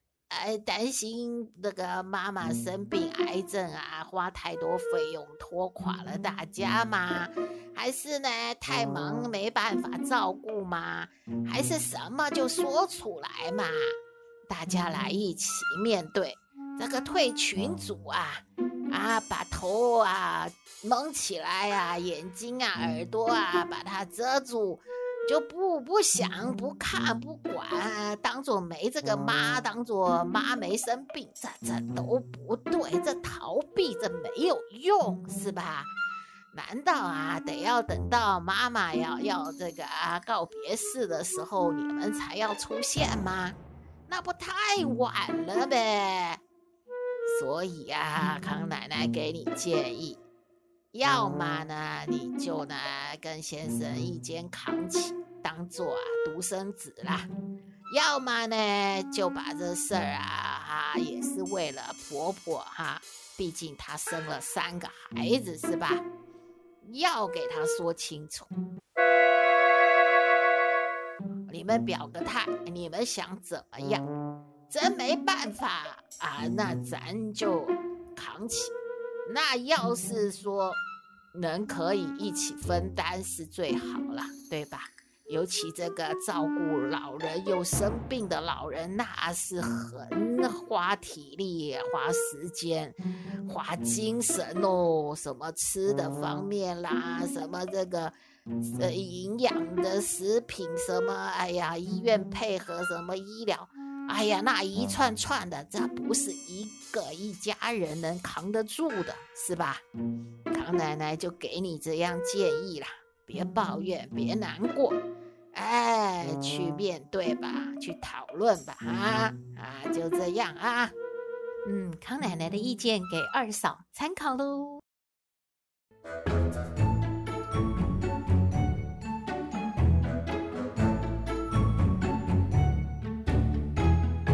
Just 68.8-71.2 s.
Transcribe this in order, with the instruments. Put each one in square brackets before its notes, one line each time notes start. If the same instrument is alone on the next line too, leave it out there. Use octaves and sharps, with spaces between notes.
[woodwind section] F4 B4 C#5 E5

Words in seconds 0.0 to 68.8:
呃，担心那个妈妈生病癌症啊，花太多费用拖垮了大家吗？还是呢太忙没办法照顾吗？还是什么就说出来嘛？大家来一起面对这个退群组啊啊，把头啊蒙起来啊，眼睛啊耳朵啊把它遮住。就不不想不看不管，当做没这个妈，当做妈没生病，这这都不对，这逃避这没有用，是吧？难道啊得要等到妈妈要要这个啊告别式的时候，你们才要出现吗？那不太晚了呗。所以啊，康奶奶给你建议。要么呢，你就呢跟先生一肩扛起，当做啊独生子啦；要么呢，就把这事儿啊哈也是为了婆婆哈，毕竟她生了三个孩子是吧？要给她说清楚，